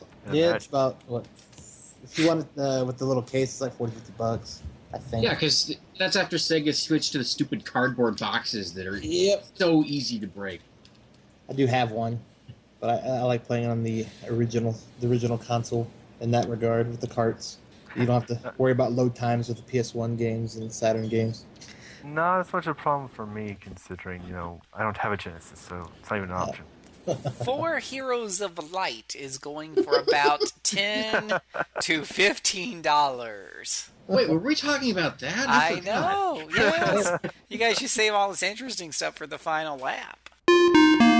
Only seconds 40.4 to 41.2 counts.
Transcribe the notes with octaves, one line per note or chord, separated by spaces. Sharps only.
F4
D#4
A#3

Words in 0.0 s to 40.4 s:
And yeah, it's about what if you want it uh, with the little case, it's like 40, 50 bucks. I think. Yeah, because that's after Sega switched to the stupid cardboard boxes that are Yep. so easy to break. I do have one, but I, I like playing on the original, the original console in that regard with the carts. You don't have to worry about load times with the PS1 games and Saturn games. not as much a problem for me, considering you know I don't have a Genesis, so it's not even an option. Four Heroes of Light is going for about ten to fifteen dollars. Wait, were we talking about that? I forgot. know. Yes. you guys should save all this interesting stuff for the final lap.